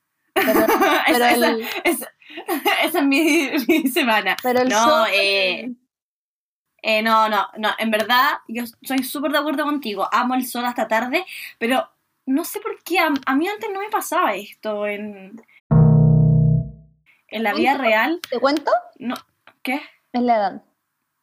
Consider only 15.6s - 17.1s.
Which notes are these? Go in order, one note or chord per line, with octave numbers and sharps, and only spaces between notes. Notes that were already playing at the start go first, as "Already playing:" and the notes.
B1 D#3 A3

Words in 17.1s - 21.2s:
en la vida real, ¿Te cuento? no, ¿qué? Es la edad.